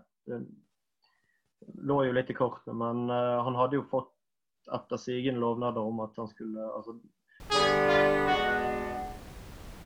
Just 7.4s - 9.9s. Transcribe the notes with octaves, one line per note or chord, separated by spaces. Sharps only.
D3 G3 B3 G#4
F4
B2 G#3 B3 D4 F#4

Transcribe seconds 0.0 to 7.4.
Det lå jo litt i kortene, men eh, han hadde jo fått etter sigende lovnader om at han skulle altså,